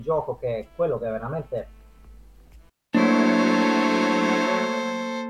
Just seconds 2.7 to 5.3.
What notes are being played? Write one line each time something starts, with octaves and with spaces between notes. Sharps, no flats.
F#3 A3 A#3 D4 E4 A4 C5 C#5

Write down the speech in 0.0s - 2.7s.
gioco che è quello che veramente